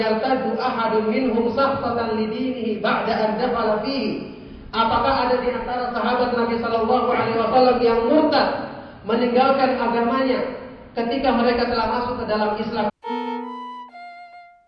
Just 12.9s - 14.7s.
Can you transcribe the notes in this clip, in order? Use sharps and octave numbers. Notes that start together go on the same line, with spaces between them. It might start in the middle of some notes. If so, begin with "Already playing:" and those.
B3 A4 A#4
B5
F5